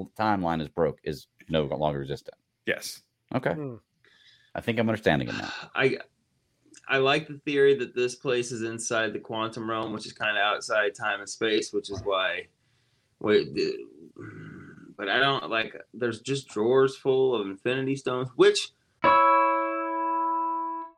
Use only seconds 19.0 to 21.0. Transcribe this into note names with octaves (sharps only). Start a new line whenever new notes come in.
E4 C#5 C#6 E6